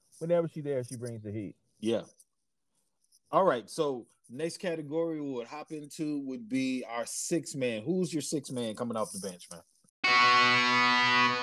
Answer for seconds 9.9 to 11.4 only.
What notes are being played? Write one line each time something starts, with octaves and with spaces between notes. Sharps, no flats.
B3 F#4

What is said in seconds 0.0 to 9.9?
whenever she's there she brings the heat. Yeah. All right, so next category we would hop into would be our six man. Who's your six man coming off the bench, man?